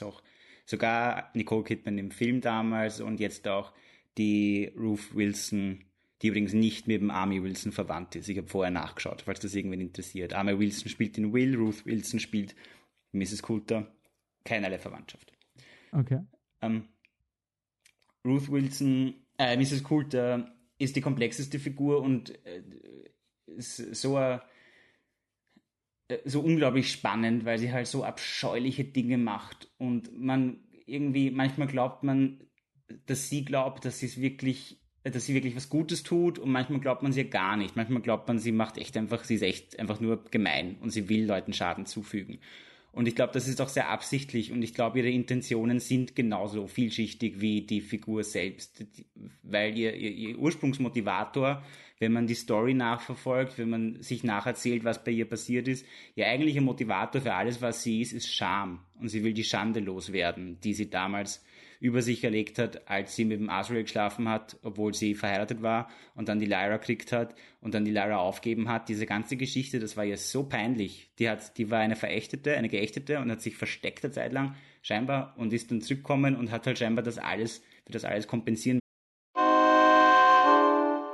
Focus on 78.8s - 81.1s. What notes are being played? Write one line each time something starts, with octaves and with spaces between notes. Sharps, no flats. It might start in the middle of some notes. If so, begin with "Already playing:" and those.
C4 D#4 F#4 C5
D4 E4 G#4